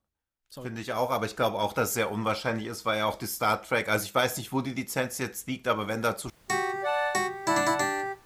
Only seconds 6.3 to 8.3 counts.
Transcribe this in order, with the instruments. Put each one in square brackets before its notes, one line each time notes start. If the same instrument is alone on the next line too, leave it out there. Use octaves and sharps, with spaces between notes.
[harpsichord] F#4 [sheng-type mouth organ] G4
[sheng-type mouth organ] D5 F#5 A5
[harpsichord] F#4 [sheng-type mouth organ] G4
[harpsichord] E4 [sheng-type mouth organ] D5 F#5 A5
[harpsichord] D4
E4
[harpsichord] D4 [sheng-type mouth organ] G4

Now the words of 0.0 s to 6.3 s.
Sorry. Finde ich auch, aber ich glaube auch, dass es sehr unwahrscheinlich ist, weil ja auch die Star Trek, also ich weiß nicht, wo die Lizenz jetzt liegt, aber wenn dazu